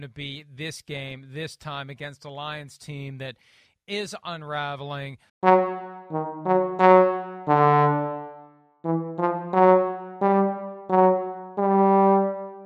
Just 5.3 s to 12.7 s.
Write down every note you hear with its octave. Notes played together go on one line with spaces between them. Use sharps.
F#3
D#3
F#3
F#3
D3
E3
F3
F#3
G3
F#3
G3